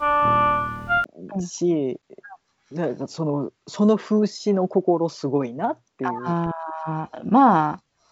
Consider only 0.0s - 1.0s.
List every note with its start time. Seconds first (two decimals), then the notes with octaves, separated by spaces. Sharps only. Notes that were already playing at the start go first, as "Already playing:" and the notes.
0.01 D4
0.23 D#1
0.89 F5